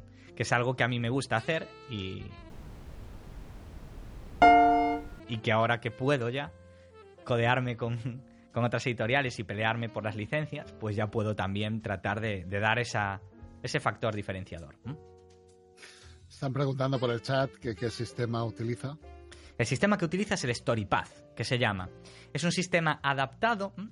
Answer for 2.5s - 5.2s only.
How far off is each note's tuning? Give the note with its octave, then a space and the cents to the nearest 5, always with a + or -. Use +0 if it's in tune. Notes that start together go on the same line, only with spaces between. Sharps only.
D4 +0 A#4 -35 F5 +15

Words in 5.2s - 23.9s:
que ahora que puedo ya codearme con, otras editoriales y pelearme por las licencias, pues ya puedo también tratar de, dar esa, ese factor diferenciador. Están preguntando por el chat que qué sistema utiliza. El sistema que utiliza es el StoryPath, que se llama. Es un sistema adaptado,